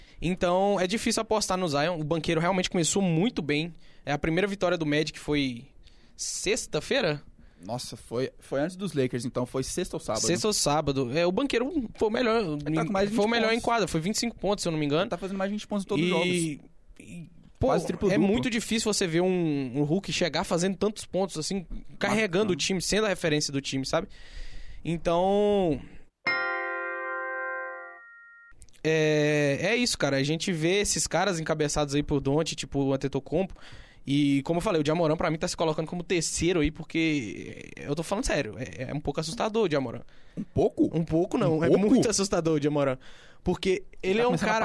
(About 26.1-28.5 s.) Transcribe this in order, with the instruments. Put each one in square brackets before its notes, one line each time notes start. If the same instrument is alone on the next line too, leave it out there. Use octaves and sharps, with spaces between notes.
[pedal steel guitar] F4 G4 [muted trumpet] C5 [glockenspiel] F6 A#6 [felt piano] C7